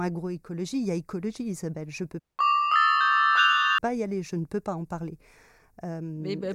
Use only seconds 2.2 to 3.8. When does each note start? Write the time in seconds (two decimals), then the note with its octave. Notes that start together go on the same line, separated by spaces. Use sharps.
2.39 C#6 D6
2.71 D#6 E6 A6
3.01 G6
3.35 D6 E6 F#6 G6 F7